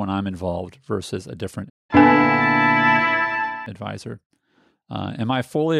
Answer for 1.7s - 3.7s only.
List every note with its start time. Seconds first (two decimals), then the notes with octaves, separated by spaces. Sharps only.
1.94 A#2 D3 B3 D4 E4 G#5 A5